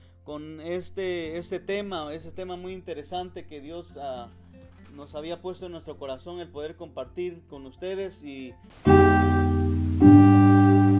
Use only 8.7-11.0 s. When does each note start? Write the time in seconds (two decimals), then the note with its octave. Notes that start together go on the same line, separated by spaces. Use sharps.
8.86 F2 D3 G#3 B3 D#4 G4
10.02 G#2 G3 D4 G4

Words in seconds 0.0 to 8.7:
con este, este tema, ese tema muy interesante que Dios uh, nos había puesto en nuestro corazón el poder compartir con ustedes. Y